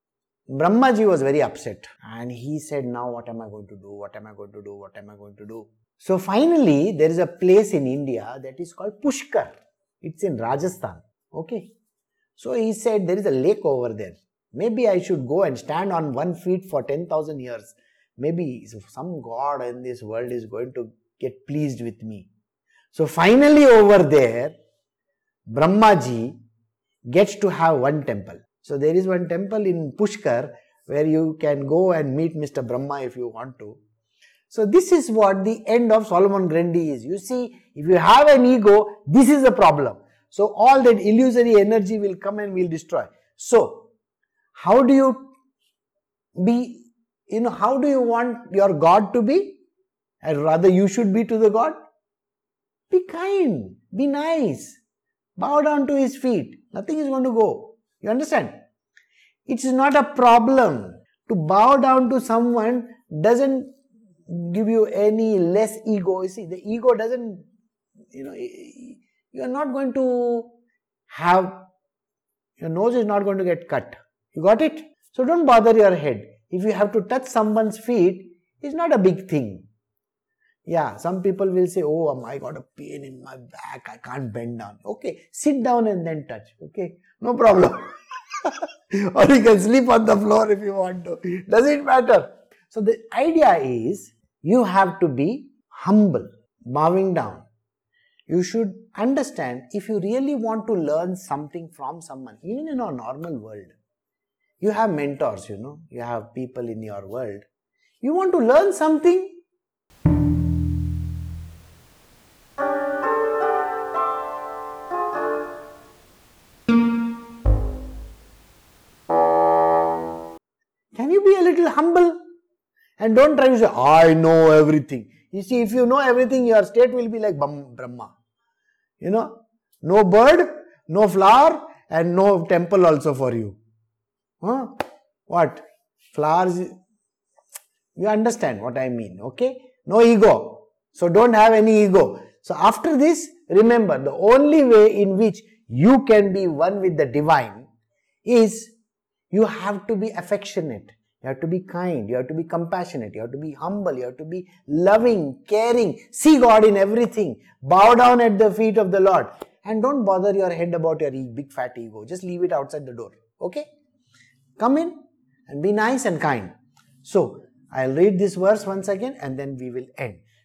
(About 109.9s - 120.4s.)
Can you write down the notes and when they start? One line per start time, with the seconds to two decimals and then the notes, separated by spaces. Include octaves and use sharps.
110.05 E1 E3 D4
112.58 C#4 D4 G4
113.02 G#4 A4 C5
113.40 G4 A4 F#5
113.94 E5 C6 D6
114.91 F4 G#4
115.13 A3 D4 G#4
116.69 A#3
117.45 G#1
119.09 E2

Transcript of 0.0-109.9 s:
Brahmaji was very upset and he said, now what am I going to do? What am I going to do? What am I going to do? So finally, there is a place in India that is called Pushkar. It's in Rajasthan. Okay. So he said, there is a lake over there. Maybe I should go and stand on one feet for 10,000 years. maybe some God in this world is going to get pleased with me. So finally over there, Brahmaji gets to have one temple. So there is one temple in Pushkar where you can go and meet Mr. Brahma if you want to. So this is what the end of Solomon Grundy is. You see, if you have an ego, this is the problem. So all that illusory energy will come and will destroy. So, how do you be, you know, how do you want your God to be? And rather you should be to the God? Be kind, be nice, bow down to his feet. Nothing is going to go. You understand? It's not a problem to bow down to someone doesn't give you any less ego. You see, the ego doesn't, you know, you are not going to have, your nose is not going to get cut. You got it? So don't bother your head. If you have to touch someone's feet, it's not a big thing. Yeah, some people will say, Oh, um, I got a pain in my back, I can't bend down. Okay, sit down and then touch. Okay, no problem. or you can sleep on the floor if you want to. Doesn't matter. So the idea is you have to be humble, bowing down. You should understand if you really want to learn something from someone, even in our normal world, you have mentors, you know, you have people in your world. You want to learn something,